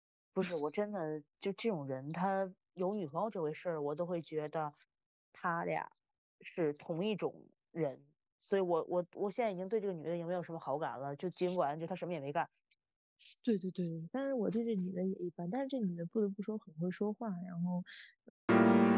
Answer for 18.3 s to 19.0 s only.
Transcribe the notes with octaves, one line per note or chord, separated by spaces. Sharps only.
A2 G3 A#3 F4 A#4